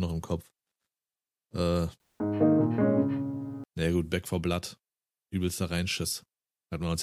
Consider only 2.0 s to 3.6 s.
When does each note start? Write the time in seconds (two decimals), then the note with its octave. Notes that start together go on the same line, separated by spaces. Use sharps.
2.20 G#2
2.40 D#3 A#3 D#4
2.59 A#2
2.78 G#3 C#4
2.97 C#3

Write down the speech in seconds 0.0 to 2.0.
noch im Kopf. Äh,